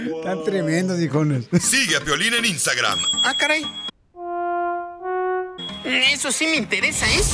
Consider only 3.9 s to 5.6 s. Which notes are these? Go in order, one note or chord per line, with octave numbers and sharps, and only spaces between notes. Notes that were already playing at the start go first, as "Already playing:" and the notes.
F4
F#4